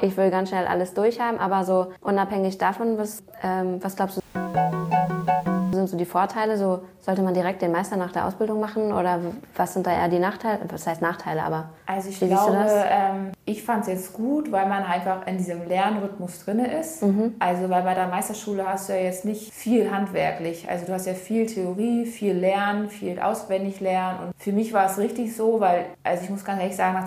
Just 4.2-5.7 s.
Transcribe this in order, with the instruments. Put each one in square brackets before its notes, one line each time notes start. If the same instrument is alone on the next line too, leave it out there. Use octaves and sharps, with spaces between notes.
[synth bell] F#3 [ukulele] F#4
[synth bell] E3 [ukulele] C#5 F#5 A5
[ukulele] F#4
C#5 F#5 A5
F#4
C#5 F#5 A5
[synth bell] F#3 [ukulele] F#4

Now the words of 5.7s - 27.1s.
sind so die Vorteile? So sollte man direkt den Meister nach der Ausbildung machen oder was sind da eher die Nachteile? Was heißt Nachteile, aber Also ich wie siehst du glaube, das? ähm, ich fand es jetzt gut, weil man einfach in diesem Lernrhythmus drin ist. Mhm. Also weil bei der Meisterschule hast du ja jetzt nicht viel handwerklich. Also du hast ja viel Theorie, viel Lernen, viel auswendig lernen. Und für mich war es richtig so, weil, also ich muss ganz ehrlich sagen, nach